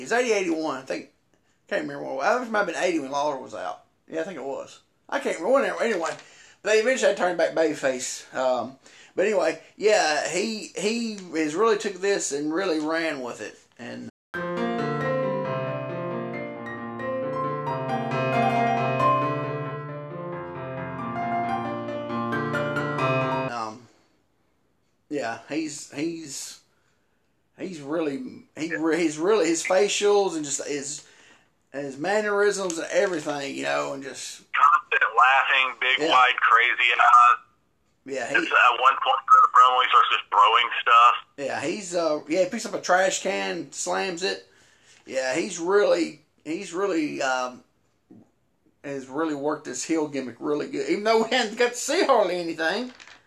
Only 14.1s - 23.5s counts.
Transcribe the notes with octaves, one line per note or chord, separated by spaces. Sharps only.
F3 G6
A#3
D3
C4 A#6
G3
C3
D4
F3
A#3
D4 C7
A#2
A#6
A#2
C4 A#6
D3
C6
D3
C3 A#5
A#3 G5
C3
A#3 F5
G5
F5
A#3
G5
C3
D4 C6
D3
D3
D3
D4
F3
F2
C3
F2
A#2 D6
F5
A#2
F5
A#2
G5
D4
D4
A#2
D3 G6
D4 F6
D3 F6
C3 D6
C3
A#5